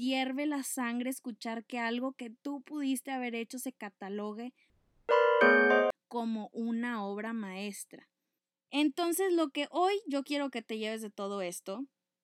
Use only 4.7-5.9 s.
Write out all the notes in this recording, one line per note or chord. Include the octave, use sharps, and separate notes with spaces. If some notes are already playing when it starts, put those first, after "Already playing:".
A#4 B4 D5 B5 C6
A3 B3 G#4 C#5 G6 C#7
C5 D#5 F#5 C6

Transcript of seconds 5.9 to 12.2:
como una obra maestra. Entonces lo que hoy yo quiero que te lleves de todo esto